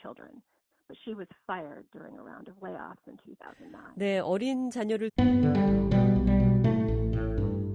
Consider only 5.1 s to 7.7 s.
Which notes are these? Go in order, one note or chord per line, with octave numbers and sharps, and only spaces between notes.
G2 B3
D3
G3
A1
B2 G3
B1
G3
B2
A2 A3
A1
A2
G2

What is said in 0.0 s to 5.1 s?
children, she was fired during a round of layoffs in 2009. 네, 어린 자녀를